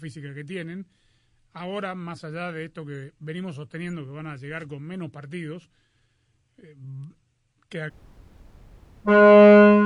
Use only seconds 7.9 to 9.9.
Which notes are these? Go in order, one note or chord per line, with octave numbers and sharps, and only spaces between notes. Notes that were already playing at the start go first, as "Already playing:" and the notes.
G#3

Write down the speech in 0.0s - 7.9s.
física que tienen. Ahora, más allá de esto que venimos sosteniendo, que van a llegar con menos partidos, eh, queda